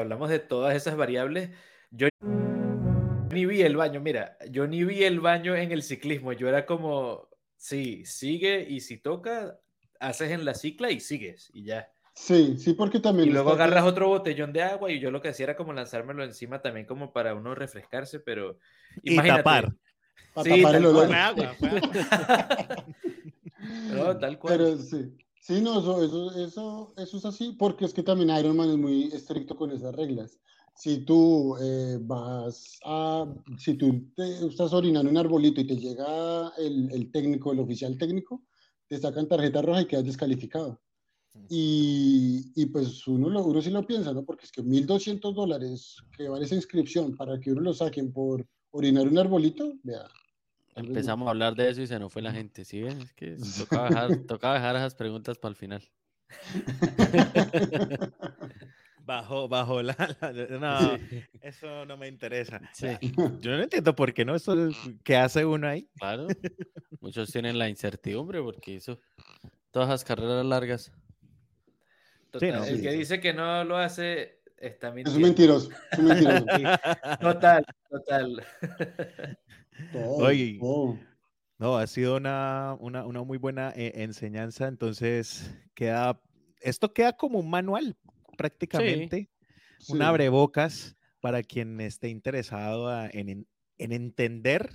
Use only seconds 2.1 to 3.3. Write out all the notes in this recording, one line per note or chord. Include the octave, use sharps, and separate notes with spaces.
B2 F#3 G#3 B3
G1 C#2 G2 B2 F#3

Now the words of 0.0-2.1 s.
hablamos de todas esas variables, yo